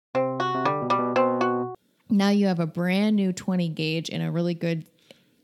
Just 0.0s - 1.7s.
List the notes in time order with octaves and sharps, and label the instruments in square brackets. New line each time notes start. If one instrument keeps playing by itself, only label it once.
[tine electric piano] C3 [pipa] C4
[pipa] F#4
[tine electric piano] C3
[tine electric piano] D3 [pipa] G3
[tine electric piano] B2
[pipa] G3
[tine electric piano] B2
[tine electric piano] B2 [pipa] C4
[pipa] F#4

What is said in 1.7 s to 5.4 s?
now you have a brand new 20 gauge in a really good